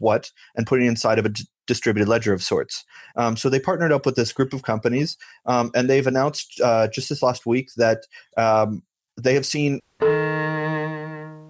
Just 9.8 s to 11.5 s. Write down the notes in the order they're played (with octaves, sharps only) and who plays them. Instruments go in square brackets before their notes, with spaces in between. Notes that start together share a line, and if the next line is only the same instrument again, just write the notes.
[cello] D#3 [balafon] A4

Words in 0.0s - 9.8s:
what, and putting inside of a d- distributed ledger of sorts. Um, so they partnered up with this group of companies, um, and they've announced uh, just this last week that um, they have seen